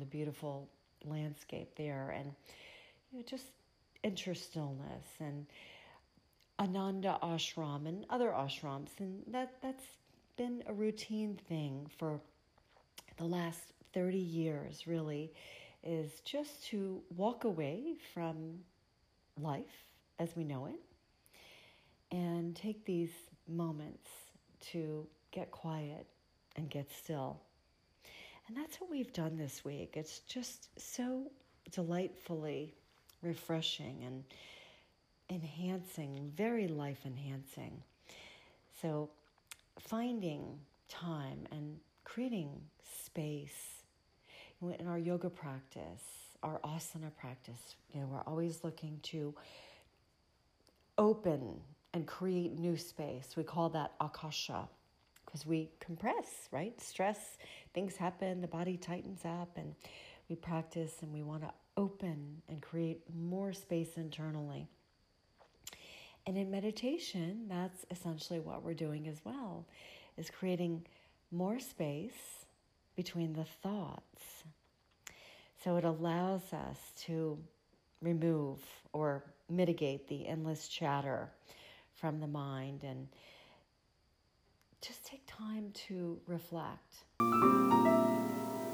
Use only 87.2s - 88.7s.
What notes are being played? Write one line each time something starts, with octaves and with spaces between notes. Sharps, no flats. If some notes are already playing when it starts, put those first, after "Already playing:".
Already playing: A#2 D6
E6
G3 C4 D6
A#2 A#5
E5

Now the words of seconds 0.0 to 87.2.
beautiful landscape there and you know, just interstillness and Ananda ashram and other ashrams and that that's been a routine thing for the last 30 years really is just to walk away from life as we know it and take these moments to get quiet and get still and that's what we've done this week. It's just so delightfully refreshing and enhancing, very life enhancing. So, finding time and creating space in our yoga practice, our asana practice, you know, we're always looking to open and create new space. We call that akasha because we compress, right? Stress, things happen, the body tightens up, and we practice and we want to open and create more space internally. And in meditation, that's essentially what we're doing as well, is creating more space between the thoughts. So it allows us to remove or mitigate the endless chatter from the mind and just take time to reflect